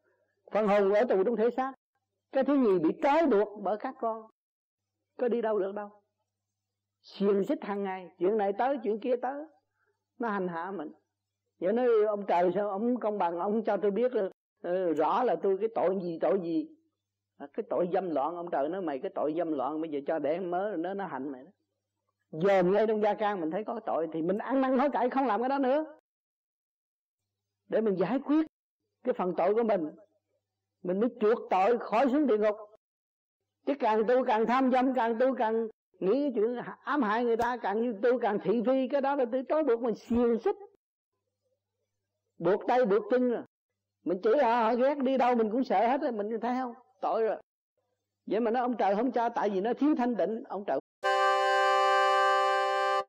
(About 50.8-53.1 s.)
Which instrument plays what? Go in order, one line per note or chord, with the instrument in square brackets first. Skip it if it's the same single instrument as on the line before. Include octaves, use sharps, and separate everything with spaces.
[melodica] G4 C5 D5